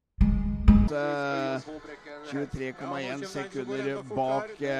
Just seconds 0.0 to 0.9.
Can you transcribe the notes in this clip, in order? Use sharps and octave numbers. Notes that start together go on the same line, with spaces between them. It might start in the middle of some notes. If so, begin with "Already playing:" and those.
G#3
G#3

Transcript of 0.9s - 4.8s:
Uh, 23,1 sekunder bak